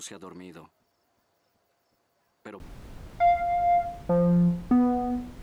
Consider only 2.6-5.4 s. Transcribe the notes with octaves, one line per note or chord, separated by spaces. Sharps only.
F5
F3
B3